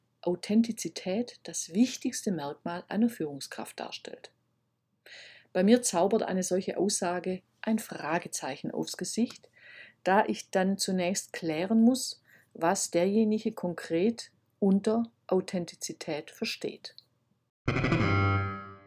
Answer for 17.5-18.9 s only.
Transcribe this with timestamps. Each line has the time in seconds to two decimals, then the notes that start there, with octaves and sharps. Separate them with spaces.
17.68 A2
17.76 B2
17.84 A#2
17.92 E3
18.00 G2